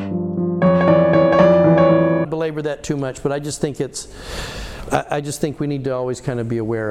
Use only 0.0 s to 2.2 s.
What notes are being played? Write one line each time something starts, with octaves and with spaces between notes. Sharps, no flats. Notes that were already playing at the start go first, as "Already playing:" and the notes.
Already playing: G2
F3
F3
F2 C#5
C#5
E3 D5
E3 C#5
C#5
F2 D5
E3
C#5
E3